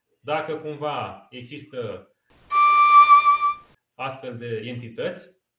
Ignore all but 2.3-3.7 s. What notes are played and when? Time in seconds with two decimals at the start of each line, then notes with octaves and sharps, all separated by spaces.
2.53 D6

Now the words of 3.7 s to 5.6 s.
astfel de entități,